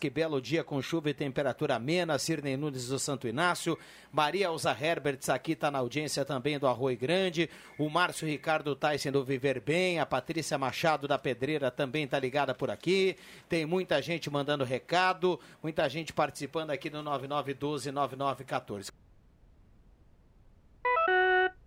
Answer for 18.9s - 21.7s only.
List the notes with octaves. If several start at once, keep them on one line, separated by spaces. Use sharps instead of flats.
B4
E5
F#4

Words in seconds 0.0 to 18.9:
Que belo dia com chuva e temperatura amena. Cirnei Nunes do Santo Inácio. Maria Elza Herberts aqui está na audiência também do Arroio Grande. O Márcio Ricardo Tyson do Viver Bem. A Patrícia Machado da Pedreira também está ligada por aqui. Tem muita gente mandando recado. Muita gente participando aqui no 9912-9914.